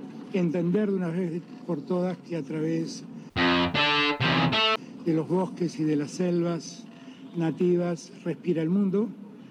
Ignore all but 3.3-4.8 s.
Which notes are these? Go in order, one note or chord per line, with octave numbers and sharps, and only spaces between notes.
F2
D4 A4
E2 C3
A4 E5